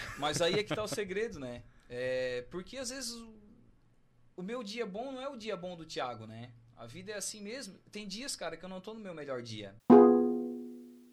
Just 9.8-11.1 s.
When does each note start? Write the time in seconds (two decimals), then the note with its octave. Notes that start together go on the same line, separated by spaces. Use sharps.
9.90 B3 F4 G#4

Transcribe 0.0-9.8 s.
Mas aí é que tá o segredo, né? É, porque às vezes o, o meu dia bom não é o dia bom do Thiago, né? A vida é assim mesmo. Tem dias, cara, que eu não tô no meu melhor dia.